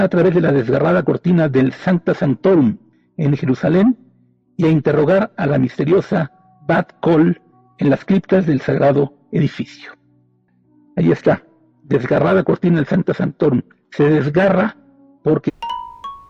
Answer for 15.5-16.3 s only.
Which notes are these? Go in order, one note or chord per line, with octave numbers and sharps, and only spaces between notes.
A#5
B5
C#6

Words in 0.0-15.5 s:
a través de la desgarrada cortina del Sancta Sanctorum en Jerusalén y a interrogar a la misteriosa Bat Kol en las criptas del sagrado edificio. Ahí está, desgarrada cortina del Santa Santorum. Se desgarra porque